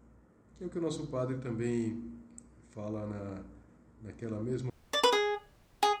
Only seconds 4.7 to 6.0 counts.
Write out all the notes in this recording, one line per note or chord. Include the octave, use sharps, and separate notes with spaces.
D5
B4
G#4
G#4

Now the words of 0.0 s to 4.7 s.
que é o que o nosso padre também fala na, naquela mesma